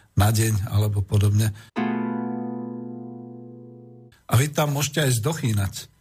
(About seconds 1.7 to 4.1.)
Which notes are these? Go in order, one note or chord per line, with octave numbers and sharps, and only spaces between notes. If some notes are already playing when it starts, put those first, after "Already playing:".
B2 A3 B3 F4 G#4 A4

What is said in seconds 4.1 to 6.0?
A vy tam môžete aj zdochýnať.